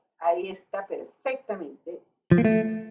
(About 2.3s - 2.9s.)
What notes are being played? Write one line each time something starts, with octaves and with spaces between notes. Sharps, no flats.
F3
A#3
A3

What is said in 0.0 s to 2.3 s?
Ahí está perfectamente.